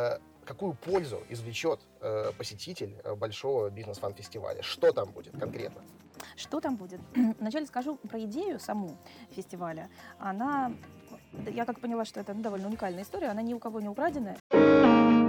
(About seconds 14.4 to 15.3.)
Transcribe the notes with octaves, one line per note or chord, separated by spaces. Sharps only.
G#2 D#3 G#3 C#4 D#4 A#4
A#3